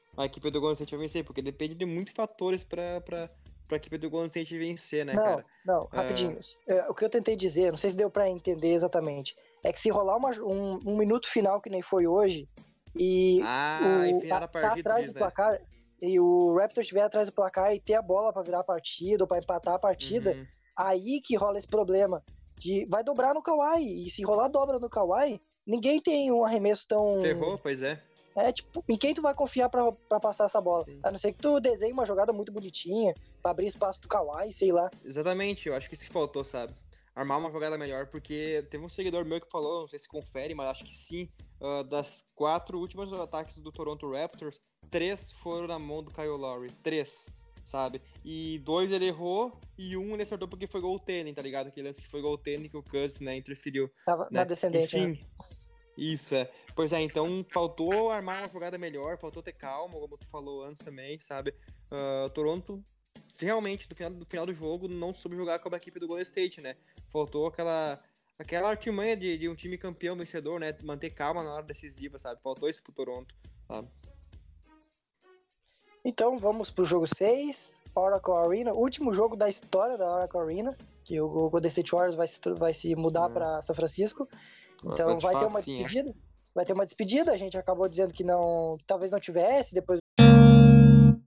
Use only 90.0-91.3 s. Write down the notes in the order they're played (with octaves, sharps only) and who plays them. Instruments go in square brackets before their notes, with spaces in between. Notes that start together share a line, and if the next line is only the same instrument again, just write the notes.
[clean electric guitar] C#2 A#3